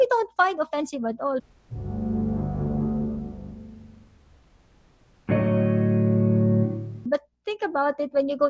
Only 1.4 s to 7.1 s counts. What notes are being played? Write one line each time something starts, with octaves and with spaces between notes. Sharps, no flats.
G1 D2
A2 D3 F#3 C#5 D#5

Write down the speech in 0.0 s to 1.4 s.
we don't find offensive at all.